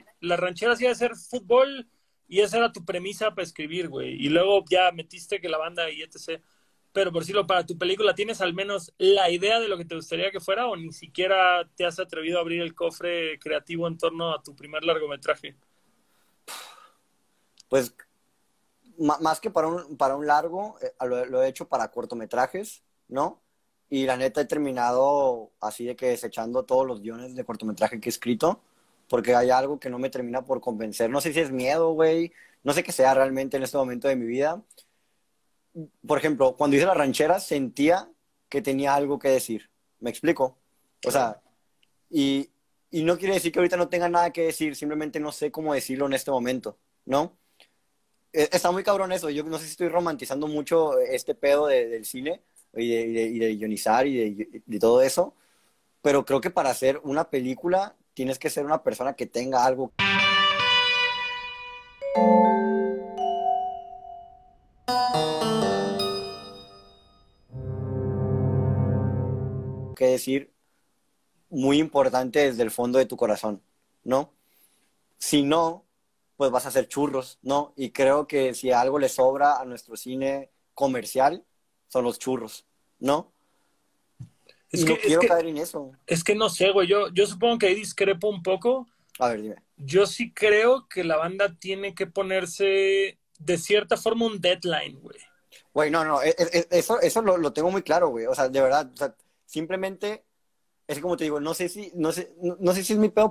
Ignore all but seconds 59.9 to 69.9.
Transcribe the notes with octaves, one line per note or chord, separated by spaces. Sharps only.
G3
D5
B4
C#5
G3 A3 A4 C5 F5 A5
G4
F5 F#5
B3
D#3
A3
G2
D#6
C#2 G2 C3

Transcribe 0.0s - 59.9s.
la ranchera sí iba a ser fútbol y esa era tu premisa para escribir, güey. Y luego ya metiste que la banda y etc pero por decirlo, para tu película, ¿tienes al menos la idea de lo que te gustaría que fuera o ni siquiera te has atrevido a abrir el cofre creativo en torno a tu primer largometraje? Pues más que para un, para un largo, eh, lo, he hecho para cortometrajes, ¿no? Y la neta he terminado así de que desechando todos los guiones de cortometraje que he escrito, porque hay algo que no me termina por convencer. No sé si es miedo, güey, no sé qué sea realmente en este momento de mi vida, por ejemplo, cuando hice la ranchera sentía que tenía algo que decir. ¿Me explico? O sea, Y, y no quiere decir que ahorita no tenga nada que decir, simplemente no sé cómo decirlo en este momento, ¿no? E, está muy cabrón eso, yo no sé si estoy romantizando mucho este pedo del cine y de, y de, y de y de, de todo eso, pero creo que para hacer una película tienes que ser una persona que tenga algo